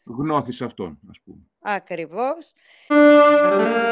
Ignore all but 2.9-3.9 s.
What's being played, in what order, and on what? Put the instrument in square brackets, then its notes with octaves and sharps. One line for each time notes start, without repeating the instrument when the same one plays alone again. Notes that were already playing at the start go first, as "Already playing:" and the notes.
Already playing: [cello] D4
[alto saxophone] F#3
G3
A3
A#3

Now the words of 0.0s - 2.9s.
Γνώθης αυτών, ας πούμε. Ακριβώς.